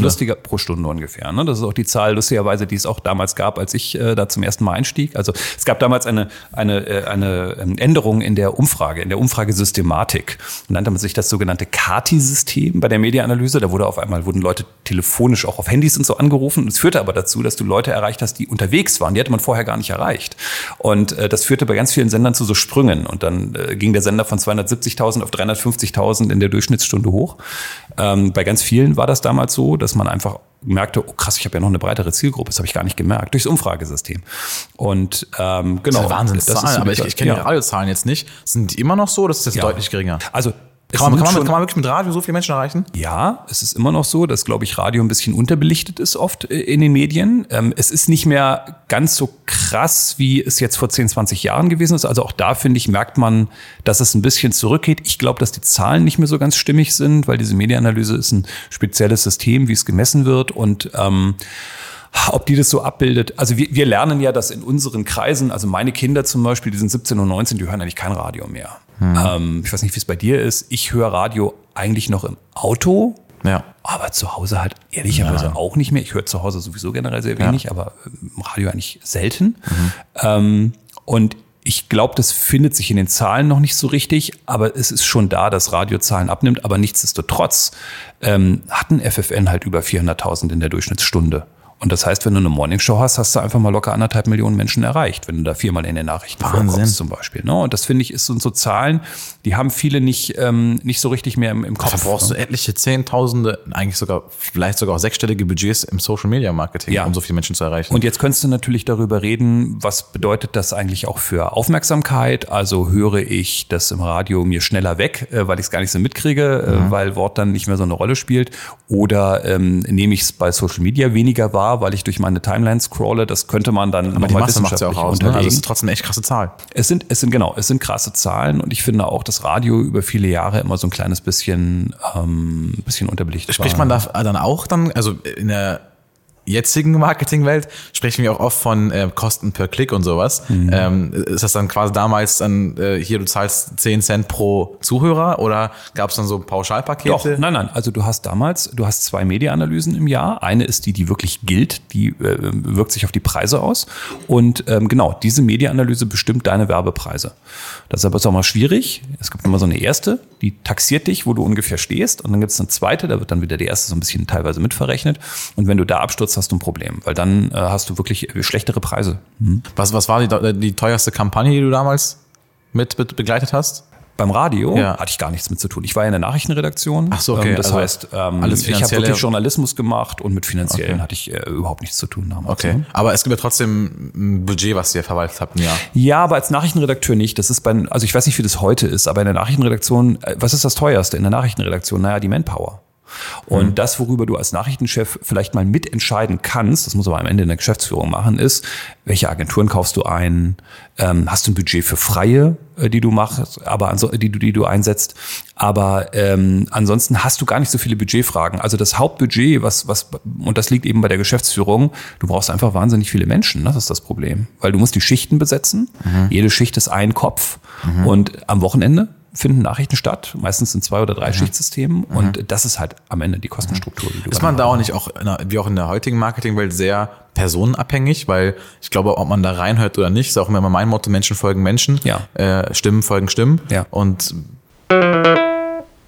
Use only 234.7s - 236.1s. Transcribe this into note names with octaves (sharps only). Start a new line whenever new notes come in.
F#3
F3
E3
E3
E4